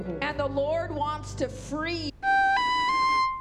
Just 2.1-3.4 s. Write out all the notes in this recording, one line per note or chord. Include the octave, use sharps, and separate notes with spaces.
G5
B5
C6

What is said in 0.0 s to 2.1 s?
हो And the Lord wants to free